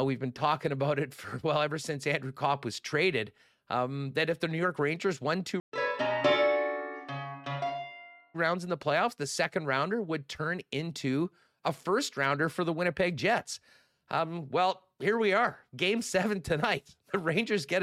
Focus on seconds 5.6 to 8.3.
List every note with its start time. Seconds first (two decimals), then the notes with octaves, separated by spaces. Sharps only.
5.73 A4 B4 C#5
5.99 B2 C#4 D#5 A#5
6.24 C#4 D4 F4 F#4 A4 D5
7.08 C#3
7.46 C#3
7.62 F5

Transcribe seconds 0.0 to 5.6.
We've been talking about it for, well, ever since Andrew Copp was traded. Um, that if the New York Rangers won two